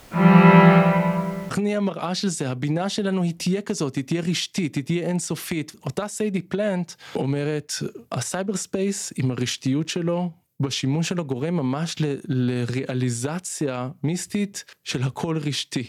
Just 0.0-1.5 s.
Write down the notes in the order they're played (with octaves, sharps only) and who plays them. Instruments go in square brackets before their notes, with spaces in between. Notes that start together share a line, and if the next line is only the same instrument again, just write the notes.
[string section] E3 F3 G3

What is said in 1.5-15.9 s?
איך נהיה המראה של זה? הבינה שלנו היא תהיה כזאת, היא תהיה רשתית, היא תהיה אינסופית. אותה סיידי פלנט אומרת, ה cyberspace עם הרשתיות שלו, בשימוש שלו גורם ממש ל- לריאליזציה מיסטית של הכל רשתי.